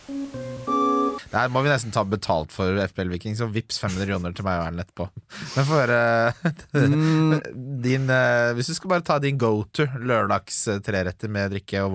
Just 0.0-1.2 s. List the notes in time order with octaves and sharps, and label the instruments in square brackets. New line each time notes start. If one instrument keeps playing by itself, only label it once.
[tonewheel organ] C#4
B2 C5
[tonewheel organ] B3 C#4 G#4 [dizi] D6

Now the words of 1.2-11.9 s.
Der må vi nesten ta betalt for FBL Viking, så vips 500 kroner til meg og Erlend etterpå. Men få høre din uh, Hvis du skal bare ta din go to lørdags treretter med drikke, og